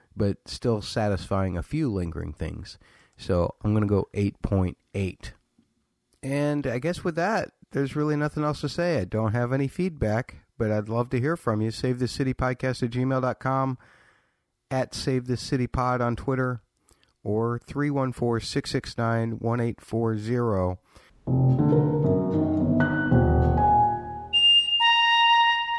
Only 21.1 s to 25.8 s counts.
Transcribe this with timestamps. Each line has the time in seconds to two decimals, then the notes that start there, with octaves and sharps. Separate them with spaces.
21.27 F1
21.59 D3
21.72 A#4
22.04 F#2
22.33 D#3
22.60 G1
22.80 F#6
23.11 D#1
23.57 G#5
24.33 F7
24.80 A#5